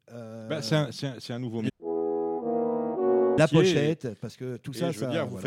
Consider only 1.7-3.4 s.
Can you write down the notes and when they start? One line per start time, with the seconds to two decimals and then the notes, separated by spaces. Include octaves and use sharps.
1.83 E3 B3 E4 G#4
2.39 E2 D#3 A#3 E4 B4
2.95 B2 A#3 C#4 F#4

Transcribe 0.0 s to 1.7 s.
euh, Bah, c'est un, nouveau métier.